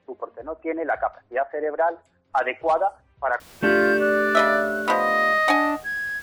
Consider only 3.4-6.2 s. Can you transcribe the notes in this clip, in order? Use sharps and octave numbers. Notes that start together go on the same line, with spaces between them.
A3 D4 F4 G4 G6
D5 F#6
C#3 D#5 E5
F3 B3 D#5
D4 F#5 G#5
G#6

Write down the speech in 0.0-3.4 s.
tú, porque no tiene la capacidad cerebral adecuada para